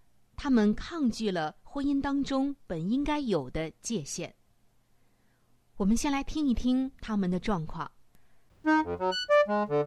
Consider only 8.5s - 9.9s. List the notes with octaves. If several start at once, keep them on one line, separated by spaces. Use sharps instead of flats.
D#4
F2
F#3
F#6
D5
G#3
D3